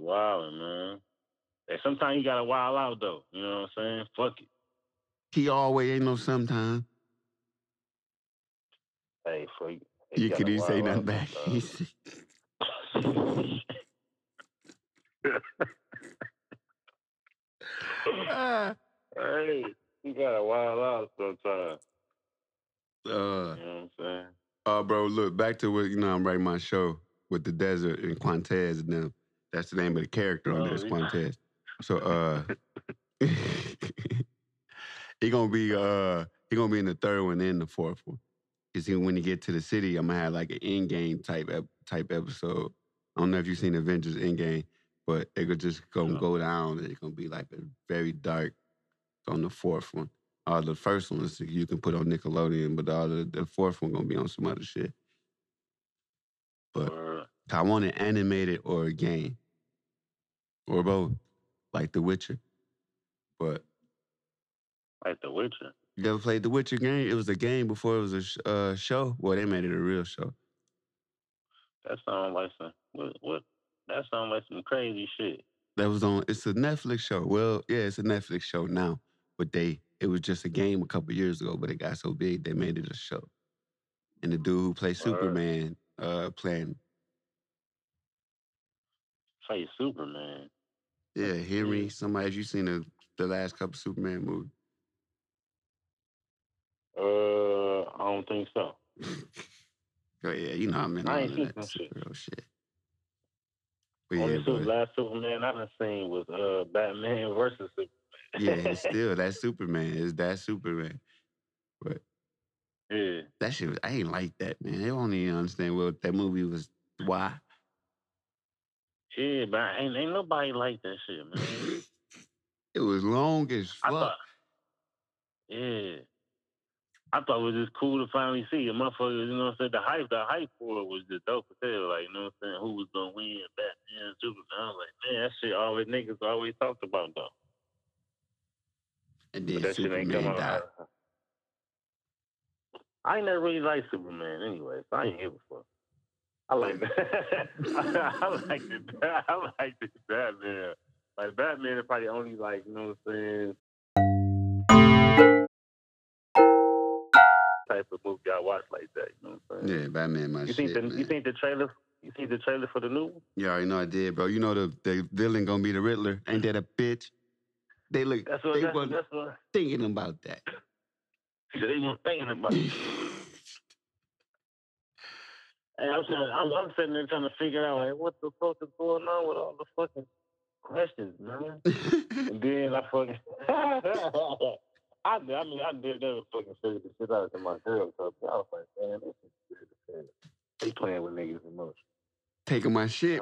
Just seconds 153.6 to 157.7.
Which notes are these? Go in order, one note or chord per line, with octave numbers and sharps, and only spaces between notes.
G2 F5
G#1 F#2 A2 C3 C6 D#6
D4 A#4 C5 B6
E4 A#4 C5 G5 A#5
F5 F#5 G#5 A#5 F6 F#6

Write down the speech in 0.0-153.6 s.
wilding, man. And sometimes you gotta wild out though. You know what I'm saying? Fuck it. He always ain't no sometime. Hey, freak. You could even say nothing nothing back. Ah, hey, you gotta wild out sometimes. uh, You know what I'm saying? uh, bro, look back to what you know. I'm writing my show with the desert and Quantez and them. That's the name of the character on Oh, there. It's yeah. So, uh, he gonna be uh he gonna be in the third one and the fourth one. Cause he, when he get to the city, I'm gonna have like an Endgame type ep- type episode. I don't know if you've seen Avengers Endgame, but it could just gonna No. go down. and It's gonna be like a very dark on the fourth one. Uh, the first one is you can put on Nickelodeon, but the, the fourth one gonna be on some other shit. But- I want it animated or a game, or both, like The Witcher. But like The Witcher. you ever played The Witcher game? It was a game before it was a sh- uh, show. Well, they made it a real show. That sounds like some what what that sounds like some crazy shit. That was on. It's a Netflix show. Well, yeah, it's a Netflix show now, but they it was just a game a couple years ago, but it got so big they made it a show. And the dude who played Word. Superman, uh, playing Play Superman. yeah, Henry. Yeah. Somebody, have you seen the the last couple Superman movies? Uh I don't think so. Oh yeah, you know I'm in I ain't seen that shit. shit. But Only yeah, super, but, last Superman I done seen was uh Batman versus Superman. yeah, it's still that Superman. It's that Superman. But yeah. that shit, was, I ain't like that, man. They don't even understand what that movie was. Why? Yeah, but ain't ain't nobody like that shit, man. It was long as fuck. thought Yeah. I thought it was just cool to finally see a motherfucker, you know what I'm saying? The hype, the hype for it was just dope as hell. Like, you know what I'm saying? Who was gonna win Batman Superman? I was like, man, that shit always niggas always talked about though. and But then that shit ain't Superman come died. out. I ain't never really liked Superman anyway, so I ain't give a fuck. I like that. I like the I like the Batman. Like Batman is probably only like, you know what I'm saying,